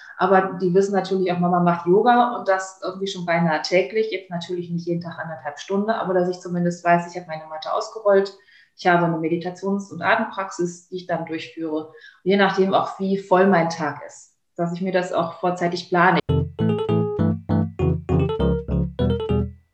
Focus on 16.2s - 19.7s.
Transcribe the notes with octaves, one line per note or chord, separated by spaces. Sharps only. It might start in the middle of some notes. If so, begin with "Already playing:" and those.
F2 C3 D#3 A4
A2 E3 A3 A4
G#4
A4
A2 E3 A3 G#4
G2 E3 A3
G2 E3 A3
F2 C#3 E3 F#4
F2 C#3 E3 F#4
G4
A4
C#2 C#3 F3 A#4
C#2 C#3 F3
E2 B2 G3 B4
A#4
A4
E2 B2 G3 G#4